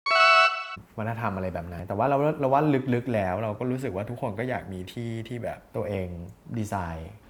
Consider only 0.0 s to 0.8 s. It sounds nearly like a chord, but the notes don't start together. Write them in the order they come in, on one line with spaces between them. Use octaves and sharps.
C#6 E5 F#5 E6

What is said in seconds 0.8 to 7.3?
วัฒนธรรมอะไรแบบนั้น แต่ว่าเราเราว่าลึกๆแล้ว เราก็รู้สึกว่าทุกคนก็อยากมีที่ที่แบบตัวเองดีไซน์